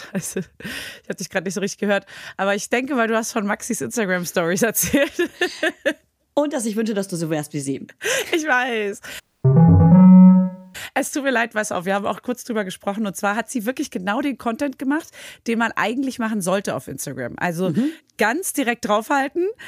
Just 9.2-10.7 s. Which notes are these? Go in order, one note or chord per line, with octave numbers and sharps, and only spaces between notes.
C3
E3
F#2
E3
F#3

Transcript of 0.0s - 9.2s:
Scheiße. Ich habe dich gerade nicht so richtig gehört. Aber ich denke, weil du hast von Maxis Instagram-Stories erzählt. Und dass ich wünsche, dass du so wärst wie sie. Ich weiß.